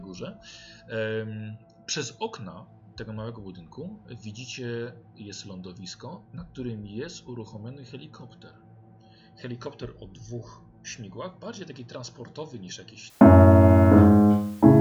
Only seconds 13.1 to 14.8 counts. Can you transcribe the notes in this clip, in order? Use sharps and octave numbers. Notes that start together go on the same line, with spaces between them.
F#2 A2
G#2
A2 C#3